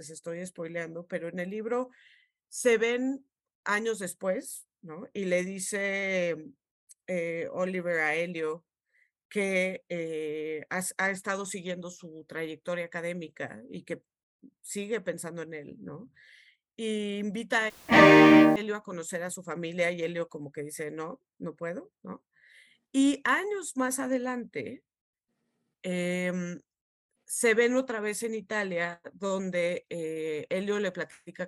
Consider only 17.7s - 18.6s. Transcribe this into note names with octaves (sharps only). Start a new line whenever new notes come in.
D#3 A#3 D#4 G4 D5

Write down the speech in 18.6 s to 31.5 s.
Helio a conocer a su familia y Helio como que dice, no, no puedo, ¿no? Y años más adelante, em, se ven otra vez en Italia, donde eh, Helio le platica